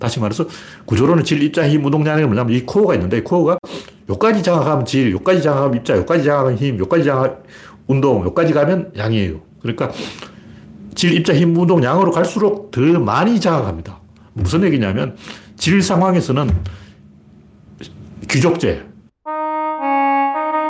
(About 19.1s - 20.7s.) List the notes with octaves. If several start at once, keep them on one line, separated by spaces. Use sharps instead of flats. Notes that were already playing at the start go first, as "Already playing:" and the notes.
D#4
C#4
D#4
D#4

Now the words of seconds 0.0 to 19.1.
다시 말해서 구조로는 질, 입자, 힘, 운동량이 뭐냐면 이 코어가 있는데 코어가 요까지 장악하면 질, 요까지 장악하면 입자, 요까지 장악하면 힘, 요까지 장악 운동, 요까지 가면 양이에요. 그러니까 질, 입자, 힘, 운동, 양으로 갈수록 더 많이 장악합니다. 무슨 얘기냐면 질 상황에서는 귀족제,